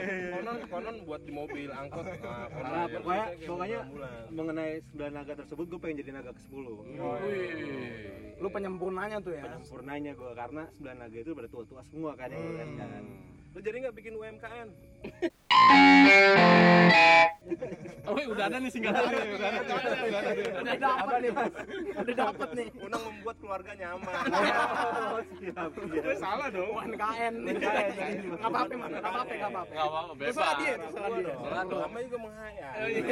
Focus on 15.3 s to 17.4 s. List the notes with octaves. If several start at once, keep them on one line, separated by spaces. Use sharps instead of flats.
B5 C6
C#4 F#5
G3
F3 A3
E5 G#5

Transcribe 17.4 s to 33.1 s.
Oh, udah ada nih singkatannya. Udah ada. udah dapat nih mas udah dapat nih Unang membuat keluarga nyaman. oh, siap siap Salah dong. UMKM nih nggak apa-apa mas nggak apa-apa nggak apa-apa Enggak apa-apa, bebas. terserah dia terserah dia Terserah dong. Namanya juga menghayal.